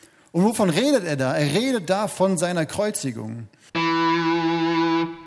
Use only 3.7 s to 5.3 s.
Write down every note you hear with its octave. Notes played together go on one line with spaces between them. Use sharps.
E3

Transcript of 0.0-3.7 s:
Und wovon redet er da? Er redet da von seiner Kreuzigung.